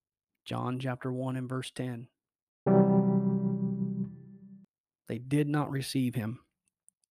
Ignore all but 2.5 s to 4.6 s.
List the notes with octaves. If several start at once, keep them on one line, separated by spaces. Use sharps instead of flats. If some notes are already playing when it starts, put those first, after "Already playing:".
C3 E3 F#3 G3